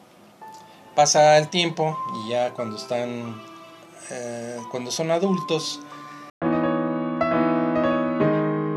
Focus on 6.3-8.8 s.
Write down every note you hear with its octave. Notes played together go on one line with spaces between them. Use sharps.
E3 B3 D#4 C#5
D#5
C#5
E5
E3 B3 D#4 D#5
D#5
C#5
D#5
D#3 G#3 D#4 D#5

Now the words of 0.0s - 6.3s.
Pasa el tiempo y ya cuando están, eh, cuando son adultos,